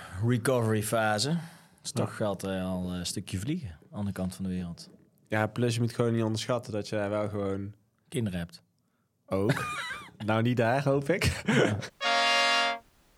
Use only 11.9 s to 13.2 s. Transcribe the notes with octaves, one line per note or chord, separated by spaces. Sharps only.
A#3 C#4 C#5 D#5 F5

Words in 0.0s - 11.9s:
recovery fase. Dus toch gaat er al een stukje vliegen. Andere kant van de wereld. Ja, plus je moet gewoon niet onderschatten dat je wel gewoon Kinderen hebt. ook. nou, niet daar, hoop ik.